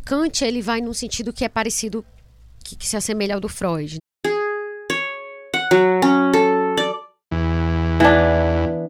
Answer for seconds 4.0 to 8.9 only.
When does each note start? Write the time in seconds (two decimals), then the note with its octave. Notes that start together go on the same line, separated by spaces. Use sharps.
4.24 G#4
4.90 C#5
5.54 F#5
5.71 F#3
6.02 C#4
6.33 A4
6.77 D5
7.31 E2
8.00 E3 B3 D4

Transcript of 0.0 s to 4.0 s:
Kant, ele vai num sentido que é parecido, que, que se assemelha ao do Freud,